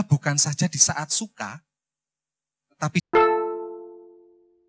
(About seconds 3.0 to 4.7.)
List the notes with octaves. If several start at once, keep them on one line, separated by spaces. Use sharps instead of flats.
F4 A4 E6